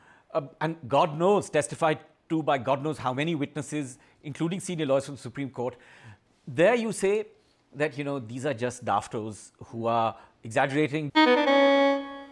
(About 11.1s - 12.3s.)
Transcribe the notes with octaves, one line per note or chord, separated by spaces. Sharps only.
D#4
B3
D4
C#4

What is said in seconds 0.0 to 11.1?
uh, and God knows, testified to by God knows how many witnesses, including senior lawyers from the Supreme Court, there you say that you know these are just daftos who are exaggerating,